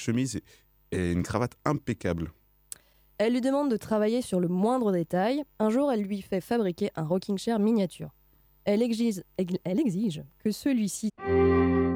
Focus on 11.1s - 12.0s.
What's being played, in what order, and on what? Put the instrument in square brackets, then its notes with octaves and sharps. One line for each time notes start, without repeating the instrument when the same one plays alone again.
[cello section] F2 C4 G4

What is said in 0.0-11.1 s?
chemise et- et une cravate impeccable. Elle lui demande de travailler sur le moindre détail. Un jour, elle lui fait fabriquer un rocking chair miniature. Elle exige, elle exige que celui-ci